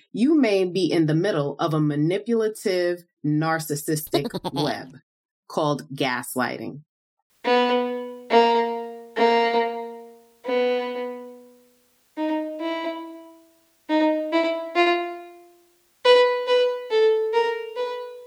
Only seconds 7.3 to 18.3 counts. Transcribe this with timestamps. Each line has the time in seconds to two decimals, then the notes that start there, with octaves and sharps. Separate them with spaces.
7.45 B3
8.31 A#3
9.17 A#3
10.45 B3
12.17 D#4
12.60 E4
13.90 D#4
14.33 E4
14.75 F4
16.05 B4
16.47 B4
16.91 A4
17.33 A#4
17.77 B4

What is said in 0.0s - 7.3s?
You may be in the middle of a manipulative, narcissistic web called gaslighting.